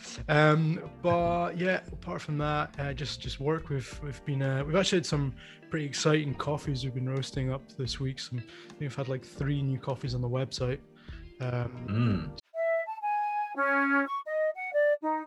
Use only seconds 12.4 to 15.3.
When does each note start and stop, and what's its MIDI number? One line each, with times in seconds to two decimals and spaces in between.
12.54 12.81 76
12.86 12.97 81
13.00 13.55 80
13.55 14.03 61
14.05 14.19 85
14.25 14.49 75
14.55 14.71 78
14.72 14.92 74
15.01 15.22 63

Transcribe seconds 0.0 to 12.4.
Um, but yeah, apart from that, uh, just just work. We've we've been uh, we've actually had some pretty exciting coffees we've been roasting up this week. Some we've had like three new coffees on the website. Um, mm.